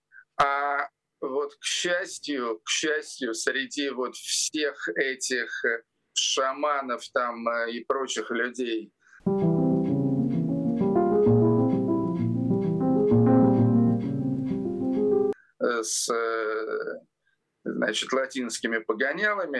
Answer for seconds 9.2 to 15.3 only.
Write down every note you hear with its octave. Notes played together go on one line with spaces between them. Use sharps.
G3
E3
C4
G3
C#3
C4
A#3
E3
C#4
A#3
G3
F4
G#3
A#2
E4
C4
G3
E4
F3
A#2
C4
G3
E3
C4
G#3
A#2
C4
G3
A#2
A#3
G3
C#3
C4
C4
G3
F4
C4
G#3
G4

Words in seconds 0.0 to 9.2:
А вот к счастью, к счастью, среди вот всех этих шаманов там э, и прочих людей